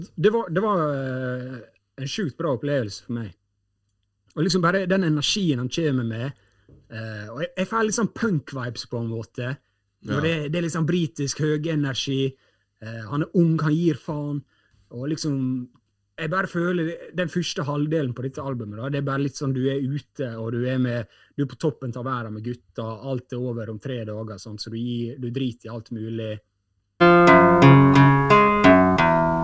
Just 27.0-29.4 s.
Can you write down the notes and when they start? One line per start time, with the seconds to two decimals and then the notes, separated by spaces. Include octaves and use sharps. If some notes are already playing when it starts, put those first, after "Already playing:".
Already playing: F3
27.27 F#2
27.62 C#3
27.95 C#3
28.30 G#3
28.64 F#2
28.98 E2